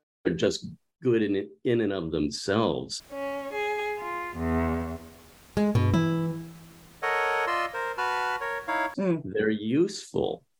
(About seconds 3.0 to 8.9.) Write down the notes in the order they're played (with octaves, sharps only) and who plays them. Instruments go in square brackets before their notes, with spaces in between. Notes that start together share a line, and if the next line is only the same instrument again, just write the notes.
[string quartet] C#4
G#4
F4
E2
[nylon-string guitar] G#3
[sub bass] G2 [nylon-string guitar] B2
[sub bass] E3 [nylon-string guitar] E4
[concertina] A4 A#4 C#5 D#5 F#5
F4 D5 D#5 C6 E6
A#4 C5
F#4 B4 A5 B5 F6
A#4 C#5
D#4 E4 C#5 F5